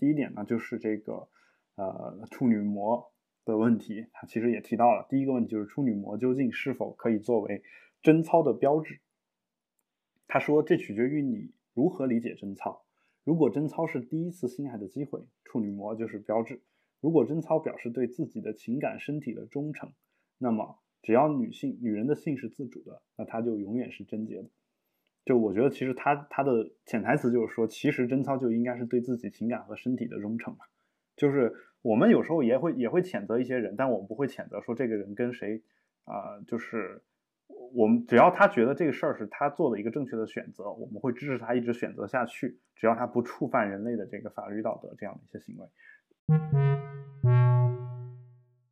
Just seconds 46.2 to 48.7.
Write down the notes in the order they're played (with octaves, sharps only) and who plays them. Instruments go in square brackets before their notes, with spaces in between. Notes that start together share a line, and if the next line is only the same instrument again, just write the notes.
[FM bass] D#3
C#3
B2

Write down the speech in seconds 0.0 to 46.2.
第一点呢，就是这个呃处女膜的问题，他其实也提到了。第一个问题就是处女膜究竟是否可以作为贞操的标志？他说：“这取决于你如何理解贞操。如果贞操是第一次性爱的机会，处女膜就是标志；如果贞操表示对自己的情感、身体的忠诚，那么只要女性、女人的性是自主的，那她就永远是贞洁的。就我觉得，其实他他的潜台词就是说，其实贞操就应该是对自己情感和身体的忠诚嘛。就是我们有时候也会也会谴责一些人，但我们不会谴责说这个人跟谁啊，就是。”我们只要他觉得这个事儿是他做的一个正确的选择，我们会支持他一直选择下去。只要他不触犯人类的这个法律道德这样的一些行为，